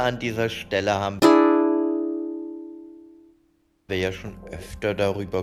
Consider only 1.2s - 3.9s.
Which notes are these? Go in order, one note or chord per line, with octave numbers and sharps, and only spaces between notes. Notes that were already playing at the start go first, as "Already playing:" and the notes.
D4 E4 G#4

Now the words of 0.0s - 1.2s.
an dieser Stelle haben